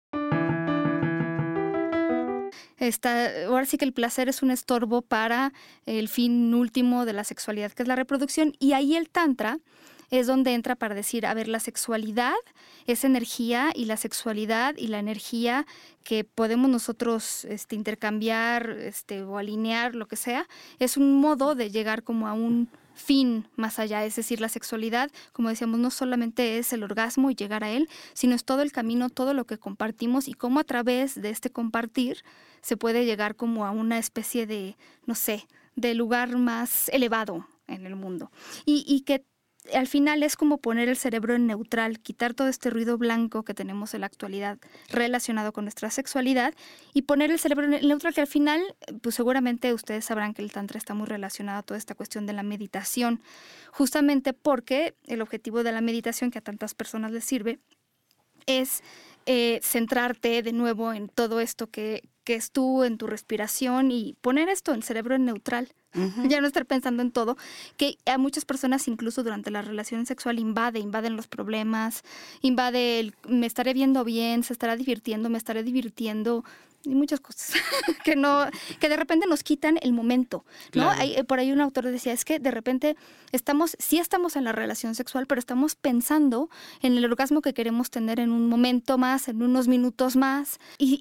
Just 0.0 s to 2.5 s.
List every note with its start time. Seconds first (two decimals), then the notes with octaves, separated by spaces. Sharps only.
0.13 D4
0.32 E3
0.49 E3
0.67 D4
0.85 E3
1.03 E3
1.20 E3
1.39 E3
1.56 G4
1.74 E4
1.92 E4
2.09 B3
2.28 G4